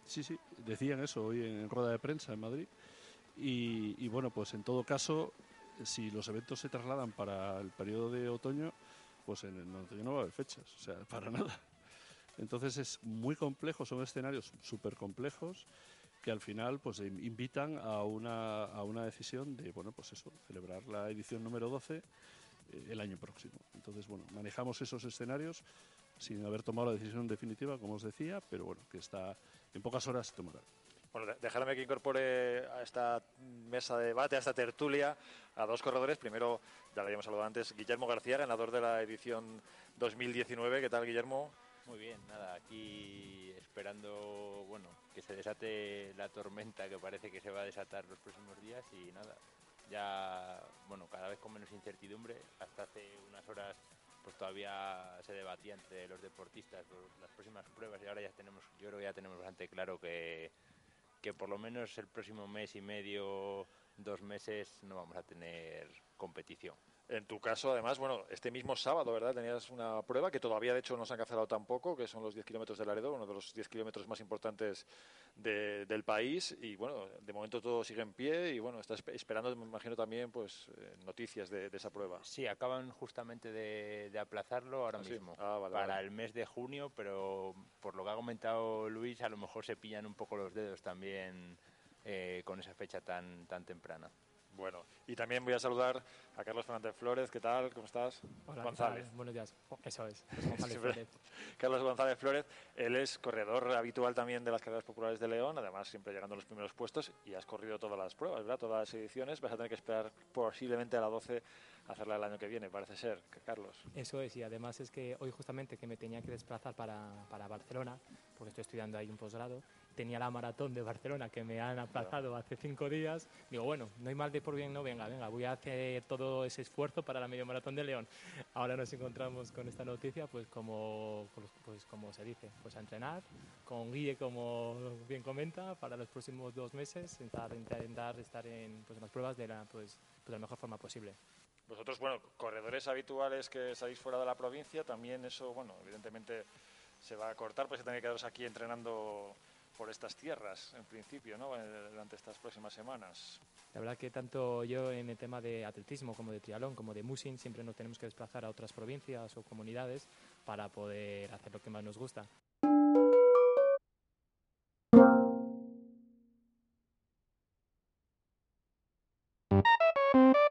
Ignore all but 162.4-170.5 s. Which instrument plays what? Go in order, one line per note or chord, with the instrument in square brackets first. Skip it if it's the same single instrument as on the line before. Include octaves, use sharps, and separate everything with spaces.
[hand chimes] D4
B4
B4
D6
C#5
[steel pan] A#3 C4
[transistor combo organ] G2
A#5
E5
C#5
C4
D5